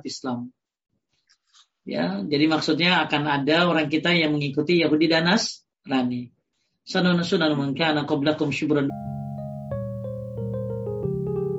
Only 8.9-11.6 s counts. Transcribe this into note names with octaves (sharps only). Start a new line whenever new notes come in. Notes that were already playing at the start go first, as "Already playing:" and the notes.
Already playing: C#3 G#3 D#5 F5 G5
C#3 G#3
D#5
A#2 G3 C#5
C5
A#2 G3 A#4
C5
A#4
G#4
C#3 F3 G#3 G4
G#4
G4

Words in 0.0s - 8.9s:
Islam. Ya, jadi maksudnya akan ada orang kita yang mengikuti Yahudi dan Nasrani. Sanan sunan man kana qablakum shibran